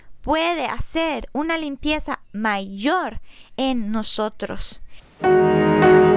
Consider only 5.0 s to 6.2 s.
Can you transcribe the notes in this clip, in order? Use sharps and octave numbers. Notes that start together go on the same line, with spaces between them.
E2 D#3 G#3 D#4 F#4
F#4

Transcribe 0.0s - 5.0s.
puede hacer una limpieza mayor en nosotros.